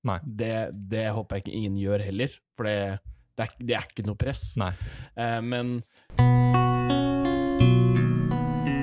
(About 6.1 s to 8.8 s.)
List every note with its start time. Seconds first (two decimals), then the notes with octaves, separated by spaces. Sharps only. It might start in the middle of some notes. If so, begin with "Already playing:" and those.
6.19 B2 B3
6.54 F#4
6.90 C#4
7.25 F4
7.60 B2 F#3
7.96 D#2
8.31 B3
8.67 C#3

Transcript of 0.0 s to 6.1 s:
Det, det håper jeg ikke ingen gjør heller, for det, det, er, det er ikke noe press. Eh, men,